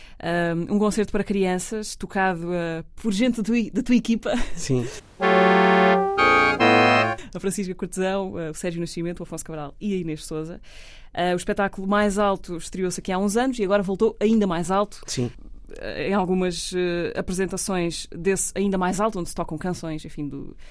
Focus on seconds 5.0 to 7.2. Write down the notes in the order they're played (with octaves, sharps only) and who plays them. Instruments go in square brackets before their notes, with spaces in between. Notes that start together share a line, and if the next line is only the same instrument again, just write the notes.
[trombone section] F#3 [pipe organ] A3 F4 [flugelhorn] G4 [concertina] C#5
[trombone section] A#1 F2 [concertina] G#4 D#6 F6 [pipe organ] G5 C#6
[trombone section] A2 [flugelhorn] B3 [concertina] F4 C#5 G5 [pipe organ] D#5 C6 E6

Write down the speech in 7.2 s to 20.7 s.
a Francisca Cortesão, o Sérgio Nascimento, o Afonso Cabral e a Inês Souza. Uh, o espetáculo mais alto estreou-se aqui há uns anos e agora voltou ainda mais alto. Sim em algumas uh, apresentações desse ainda mais alto, onde se tocam canções, enfim, do,